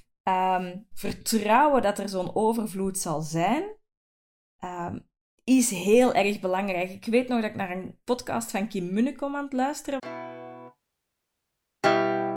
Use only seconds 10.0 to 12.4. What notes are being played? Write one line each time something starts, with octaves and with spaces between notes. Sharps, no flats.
B2 B3 E4
B2 G3 B3 E4 G4